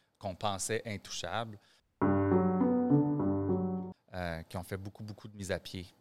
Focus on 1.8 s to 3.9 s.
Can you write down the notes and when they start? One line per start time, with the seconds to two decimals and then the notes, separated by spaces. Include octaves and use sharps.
2.02 G2
2.31 F#3
2.61 B3
2.90 D3
3.19 G2
3.49 F#3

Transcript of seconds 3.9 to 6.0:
euh, qui ont fait beaucoup, beaucoup de mise à pied.